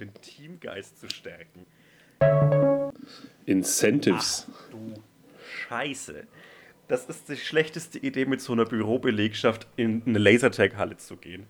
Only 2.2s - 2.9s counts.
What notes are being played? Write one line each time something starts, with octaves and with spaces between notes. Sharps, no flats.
D3 C#5 E5
D3
C#5
C#4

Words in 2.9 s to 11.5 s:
Incentives. Du Scheiße. Das ist die schlechteste Idee, mit so einer Bürobelegschaft in eine Lasertag-Halle zu gehen.